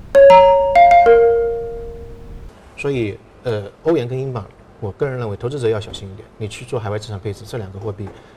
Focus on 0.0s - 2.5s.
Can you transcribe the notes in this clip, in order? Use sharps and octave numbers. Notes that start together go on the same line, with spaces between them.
C#5
A#5
F5
F5
A#4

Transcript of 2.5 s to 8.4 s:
所以呃，欧元跟英镑。我个人认为投资者要小心一点。你去做海外资产配置，这两个货币，